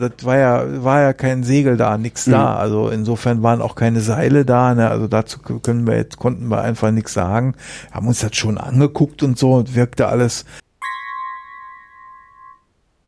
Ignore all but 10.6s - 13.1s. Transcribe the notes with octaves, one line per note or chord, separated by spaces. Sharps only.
C6 C#6 G#6 A#6 B6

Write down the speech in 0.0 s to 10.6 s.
Das war ja, war ja kein Segel da, nix da. Also insofern waren auch keine Seile da. Ne? Also dazu können wir jetzt, konnten wir einfach nichts sagen. Haben uns das schon angeguckt und so und wirkte alles